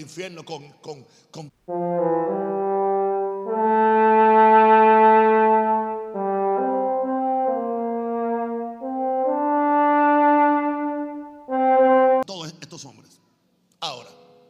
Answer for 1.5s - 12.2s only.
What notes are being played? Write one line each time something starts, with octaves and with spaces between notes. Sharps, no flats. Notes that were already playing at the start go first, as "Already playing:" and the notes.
F3
E3
G3
A3
G3
C4
C4
A#3
C4
D4
C4
C4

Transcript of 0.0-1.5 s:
infierno con, con